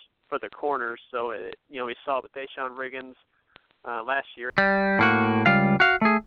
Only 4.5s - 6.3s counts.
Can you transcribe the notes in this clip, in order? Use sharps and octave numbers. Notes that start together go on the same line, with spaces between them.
G3
A2 A#3 F#4
C#2 G3 F4 F5
F#4 F5
A3 G#4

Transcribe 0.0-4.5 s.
for the corners. So it, you know we saw with Deshaun Riggins uh, last year.